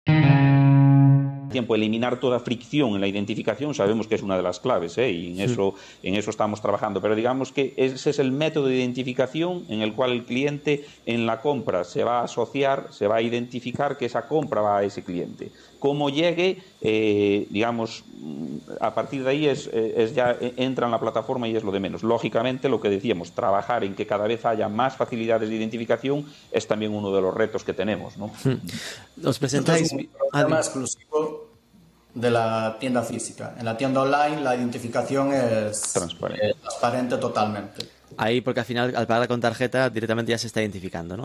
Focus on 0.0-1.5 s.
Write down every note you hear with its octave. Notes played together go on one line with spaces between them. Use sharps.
D#3
C#3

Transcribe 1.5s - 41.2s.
tiempo eliminar toda fricción en la identificación sabemos que es una de las claves ¿eh? y en eso, en eso estamos trabajando. Pero digamos que ese es el método de identificación en el cual el cliente en la compra se va a asociar, se va a identificar que esa compra va a ese cliente cómo llegue, eh, digamos, a partir de ahí es, es, ya entra en la plataforma y es lo de menos. Lógicamente, lo que decíamos, trabajar en que cada vez haya más facilidades de identificación es también uno de los retos que tenemos. ¿no? Os presentáis. un programa exclusivo de la tienda física. En la tienda online la identificación es transparente, transparente totalmente. Ahí, porque al final, al pagar con tarjeta, directamente ya se está identificando, ¿no?